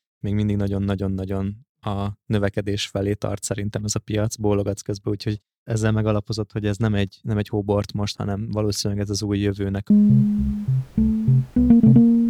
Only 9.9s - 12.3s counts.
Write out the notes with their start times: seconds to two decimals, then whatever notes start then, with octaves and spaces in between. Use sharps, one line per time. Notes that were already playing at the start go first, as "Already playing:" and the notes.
Already playing: G#3
10.09 C3
10.38 C2
10.68 C3
10.97 C2 A3
11.27 C3
11.56 C2 B3
11.70 A#3
11.83 C3 A3
11.96 A#3